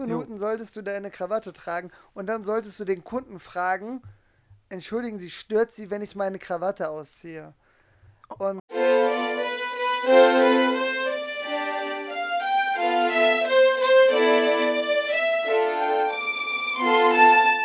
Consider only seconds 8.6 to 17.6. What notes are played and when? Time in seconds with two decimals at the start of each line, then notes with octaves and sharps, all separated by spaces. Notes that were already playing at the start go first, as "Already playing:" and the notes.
8.74 B3 F4 A4 C5
9.07 D5
9.41 B4
9.74 B4
10.08 C4 F4 A4 C5
10.42 B4
10.75 C5
11.09 D5
11.42 D4 G4
11.76 D5
12.09 F5
12.43 G5
12.76 B3 F4 A4 F5
13.10 E5
13.44 C5
13.78 C5
14.11 B3 E4 A4 D5
15.11 E5
15.45 D4 F4 A4
15.78 G5
16.12 D6
16.79 B3 F4 A4 C6
17.13 A5